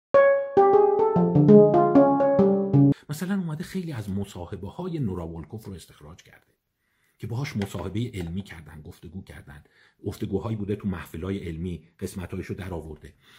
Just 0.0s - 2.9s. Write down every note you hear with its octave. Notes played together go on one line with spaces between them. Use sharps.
C#5
G4
G#4
A4
F3
D3
G#3
F4
C#4
C#5
G3
C#3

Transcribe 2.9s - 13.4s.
مثلا اومده خیلی از مصاحبه های نوراولکوف رو استخراج کرده که باهاش مصاحبه علمی کردن گفتگو کردن. گفتگوهایی بوده تو محفلای علمی قسمتایشو در آورده.